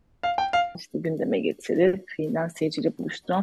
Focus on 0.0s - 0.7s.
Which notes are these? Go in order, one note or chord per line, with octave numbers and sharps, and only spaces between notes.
F5
G5
F5